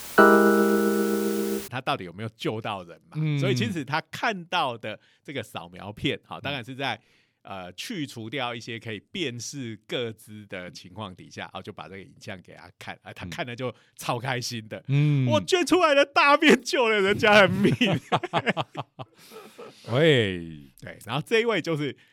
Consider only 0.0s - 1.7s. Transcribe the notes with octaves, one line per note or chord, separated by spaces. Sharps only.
G#3 E4 G4 A#4 E6 F#6